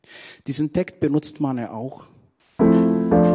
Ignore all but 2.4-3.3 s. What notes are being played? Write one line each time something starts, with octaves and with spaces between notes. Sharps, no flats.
F3 A3 C4 E4
F3 A3 D4 F4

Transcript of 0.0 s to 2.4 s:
Diesen Text benutzt man ja auch,